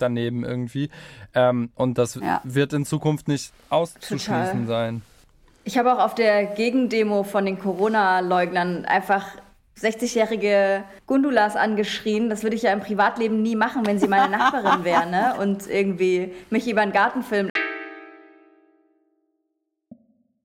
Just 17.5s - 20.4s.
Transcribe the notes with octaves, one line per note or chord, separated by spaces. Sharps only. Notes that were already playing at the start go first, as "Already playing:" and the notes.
D#4 E4 G4 A4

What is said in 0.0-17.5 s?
daneben irgendwie. Ähm, und das ja. wird in Zukunft nicht auszuschließen Total. sein. Ich habe auch auf der Gegendemo von den Corona-Leugnern einfach 60-jährige Gundulas angeschrien. Das würde ich ja im Privatleben nie machen, wenn sie meine Nachbarin wäre ne? und irgendwie mich über den Garten filmt.